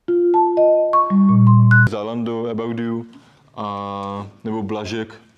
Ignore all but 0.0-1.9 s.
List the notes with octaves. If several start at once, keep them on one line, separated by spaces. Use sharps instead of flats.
F4
A5
D#5
C#6
G3
A#2
C6
F#6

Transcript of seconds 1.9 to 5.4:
Zalando, About You a nebo Blažek.